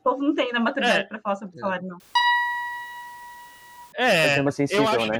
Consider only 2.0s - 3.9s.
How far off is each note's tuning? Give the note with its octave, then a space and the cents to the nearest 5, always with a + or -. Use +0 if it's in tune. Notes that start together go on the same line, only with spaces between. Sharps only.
B5 -40